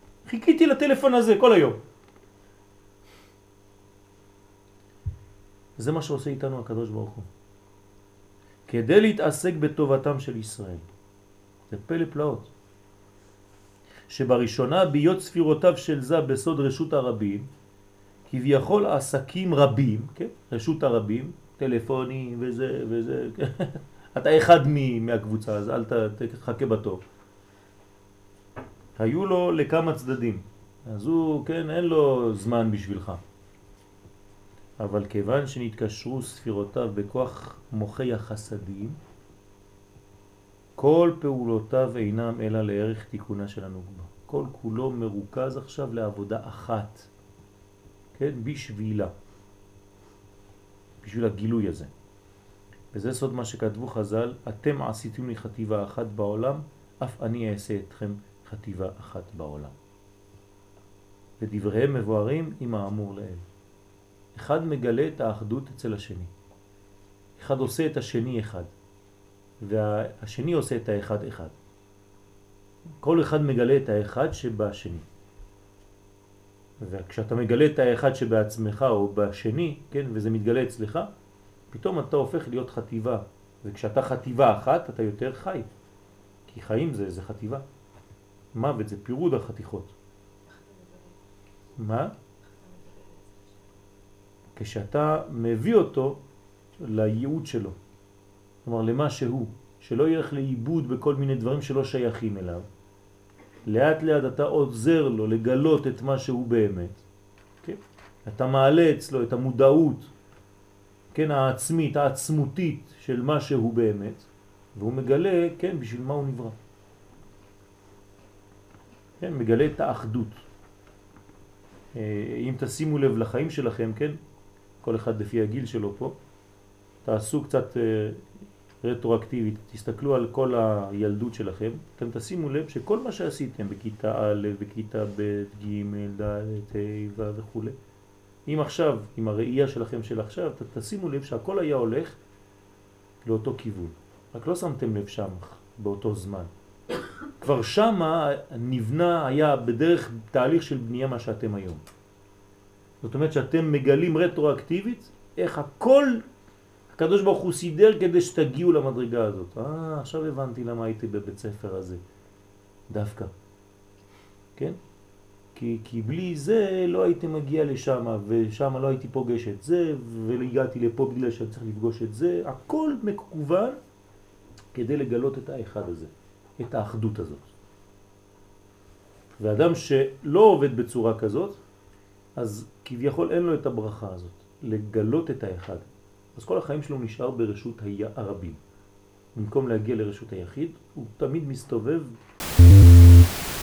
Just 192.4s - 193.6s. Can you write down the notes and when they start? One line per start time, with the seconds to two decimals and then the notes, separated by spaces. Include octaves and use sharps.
192.59 F2
192.70 G2
192.82 F2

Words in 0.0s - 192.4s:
חיכיתי לטלפון הזה כל היום. זה מה שעושה איתנו הקדוש ברוך הוא. כדי להתעסק בטובתם של ישראל. זה פלא פלאות. שבראשונה ביות ספירותיו של זה בסוד רשות הרבים, כביכול עסקים רבים, כן? רשות הרבים, טלפונים וזה וזה, כן? אתה אחד מהקבוצה, אז אל תחכה בתור. היו לו לכמה צדדים, אז הוא, כן, אין לו זמן בשבילך. אבל כיוון שנתקשרו ספירותיו בכוח מוחי החסדים, כל פעולותיו אינם אלא לערך תיקונה של הנוגמה. כל כולו מרוכז עכשיו לעבודה אחת, כן, בשבילה, בשביל הגילוי הזה. וזה סוד מה שכתבו חז"ל, אתם עשיתם לי חטיבה אחת בעולם, אף אני אעשה אתכם חטיבה אחת בעולם. ודבריהם מבוארים עם האמור לאל. אחד מגלה את האחדות אצל השני. אחד עושה את השני אחד, והשני עושה את האחד אחד. כל אחד מגלה את האחד שבשני. וכשאתה מגלה את האחד שבעצמך או בשני, כן, וזה מתגלה אצלך, פתאום אתה הופך להיות חטיבה. וכשאתה חטיבה אחת, אתה יותר חי. כי חיים זה, זה חטיבה. מוות זה פירוד החתיכות. מה? כשאתה מביא אותו לייעוד שלו, כלומר למה שהוא, שלא ילך לאיבוד בכל מיני דברים שלא שייכים אליו, לאט לאט אתה עוזר לו לגלות את מה שהוא באמת, כן? אתה מעלה אצלו את המודעות, כן, העצמית, העצמותית של מה שהוא באמת, והוא מגלה, כן, בשביל מה הוא נברא. כן, מגלה את האחדות. אה, אם תשימו לב לחיים שלכם, כן, כל אחד לפי הגיל שלו פה, תעשו קצת אה, רטרואקטיבית, תסתכלו על כל הילדות שלכם, אתם תשימו לב שכל מה שעשיתם בכיתה א', בכיתה ב', ג', ד', ה', ו' וכו', אם עכשיו, עם הראייה שלכם של עכשיו, תשימו לב שהכל היה הולך לאותו כיוון. רק לא שמתם לב שם באותו זמן. כבר שמה נבנה, היה בדרך תהליך של בנייה מה שאתם היום. זאת אומרת שאתם מגלים רטרואקטיבית איך הכל הקדוש ברוך הוא סידר כדי שתגיעו למדרגה הזאת. אה, עכשיו הבנתי למה הייתי בבית ספר הזה, דווקא. כן? כי, כי בלי זה לא הייתי מגיע לשם, ושם לא הייתי פוגש את זה, והגעתי לפה בגלל שאני צריך לפגוש את זה. הכל מקוון כדי לגלות את האחד הזה, את האחדות הזאת. ואדם שלא עובד בצורה כזאת, אז כביכול אין לו את הברכה הזאת, לגלות את האחד. אז כל החיים שלו נשאר ברשות הרבים. במקום להגיע לרשות היחיד, הוא תמיד מסתובב,